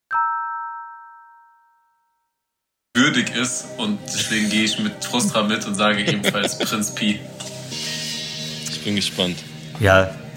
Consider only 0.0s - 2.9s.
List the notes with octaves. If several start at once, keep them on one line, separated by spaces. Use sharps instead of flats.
A#5 E6 G6